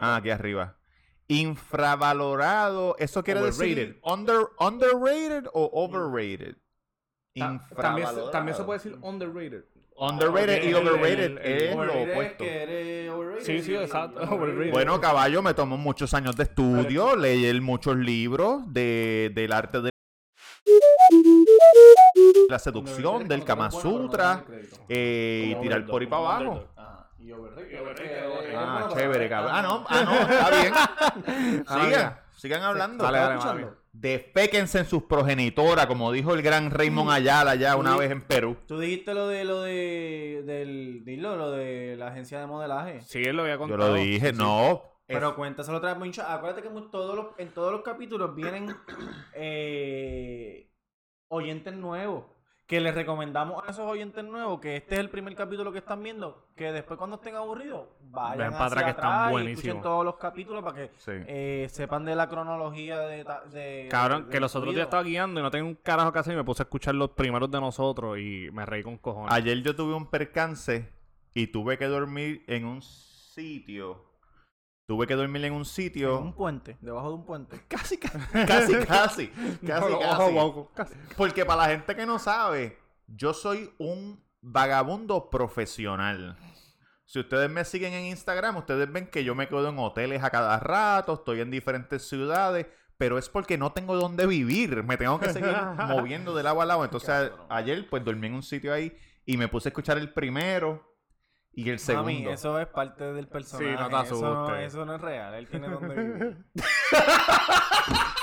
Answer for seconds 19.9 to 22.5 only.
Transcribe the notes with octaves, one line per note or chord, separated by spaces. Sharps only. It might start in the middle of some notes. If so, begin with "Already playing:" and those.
G#4
D5
F#5
E4
E4
A4
E5
A#4
F#5
F#4
G4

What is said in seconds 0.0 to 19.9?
Ah, aquí arriba. Infravalorado. ¿Eso quiere Overrated. decir under, underrated o overrated? También, Infravalorado. se- también se puede decir underrated. Underrated y overrated el- el- es lo opuesto. que eres overrated. Sí, sí, exacto, overrated. Bueno, caballo, me tomó muchos años de estudio, leí muchos libros de, del arte de